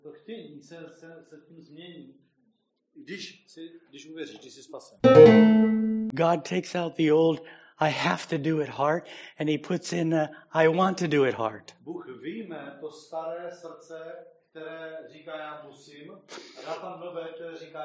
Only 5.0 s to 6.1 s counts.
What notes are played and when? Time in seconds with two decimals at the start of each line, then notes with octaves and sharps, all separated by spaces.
5.04 C4
5.15 D#3
5.26 A3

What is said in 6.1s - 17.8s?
God takes out the old, I have to do it hard, and he puts in the, I want to do it hard. Bůh vyjme to staré srdce, které říká já musím, a dá tam nové, které říká